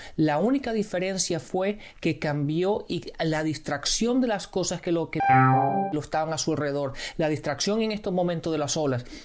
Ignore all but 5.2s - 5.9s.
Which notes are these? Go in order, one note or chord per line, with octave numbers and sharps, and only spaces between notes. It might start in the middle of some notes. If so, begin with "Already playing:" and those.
Already playing: G5
C3
C#3
G3